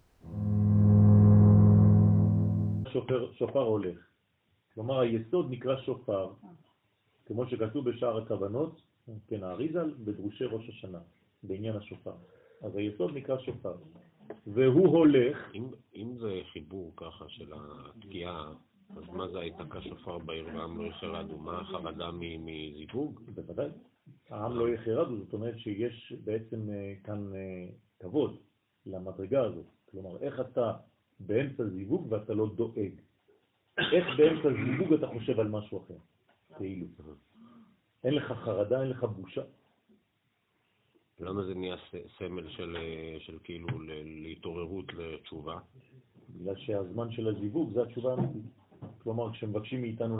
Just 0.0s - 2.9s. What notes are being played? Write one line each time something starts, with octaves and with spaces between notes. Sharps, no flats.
E2 G#2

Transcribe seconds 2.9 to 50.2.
שופר, שופר הולך. כלומר, היסוד נקרא שופר, כמו שכתוב בשער הכוונות, כן, האריזל, בדרושי ראש השנה, בעניין השופר. אז היסוד נקרא שופר. והוא הולך, אם, אם זה חיבור ככה של התקיעה, אז מה זה הייתה כשופר בעיר ועם לא יחרדו? מה החרדה מזיווג? בוודאי. העם לא יחרדו, זאת אומרת שיש בעצם אה, כאן אה, כבוד למדרגה הזאת. כלומר, איך אתה באמצע זיווג ואתה לא דואג? איך באמצע זיווג אתה חושב על משהו אחר? כאילו. אין לך חרדה, אין לך בושה. למה זה נהיה סמל של, של כאילו ל- להתעוררות לתשובה? בגלל שהזמן של הזיווג זה התשובה האמיתית. כלומר, כשמבקשים מאיתנו